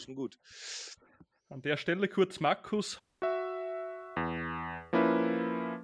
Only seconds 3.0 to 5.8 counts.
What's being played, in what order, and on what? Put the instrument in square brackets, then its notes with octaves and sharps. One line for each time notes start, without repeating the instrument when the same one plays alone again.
[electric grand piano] F#4 E5
E2
F3 A#3 C#4 E4 B4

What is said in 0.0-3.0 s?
schon gut. An der Stelle kurz Markus,